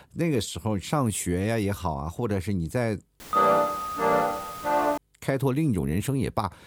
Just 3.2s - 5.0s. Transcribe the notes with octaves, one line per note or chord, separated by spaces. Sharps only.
A2 E3 G3 A#3 D4 D#6
A2 E3 G3 A#3 D4
D3 F3 A3 D4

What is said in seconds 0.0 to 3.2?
那个时候上学呀也好啊，或者是你在